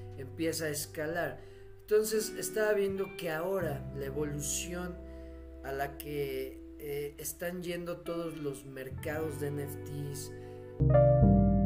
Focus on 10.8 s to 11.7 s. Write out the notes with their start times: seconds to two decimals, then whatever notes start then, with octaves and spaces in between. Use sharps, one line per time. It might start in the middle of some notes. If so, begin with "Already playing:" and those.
Already playing: C2 C3 D#3
10.90 D#5
10.94 D5 F5
11.21 A1 G2 D#3 G3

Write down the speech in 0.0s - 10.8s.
empieza a escalar. Entonces estaba viendo que ahora la evolución a la que eh, están yendo todos los mercados de NFTs,